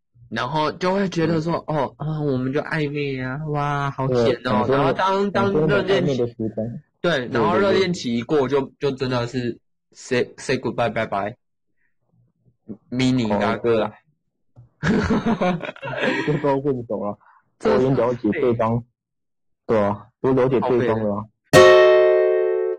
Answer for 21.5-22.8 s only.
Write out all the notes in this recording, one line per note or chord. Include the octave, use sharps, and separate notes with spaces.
F#4 A4 C5 D#5